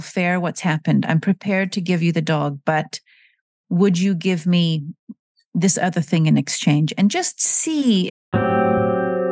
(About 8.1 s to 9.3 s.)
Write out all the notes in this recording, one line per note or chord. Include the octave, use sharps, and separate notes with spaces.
A2 F#3 C4 G4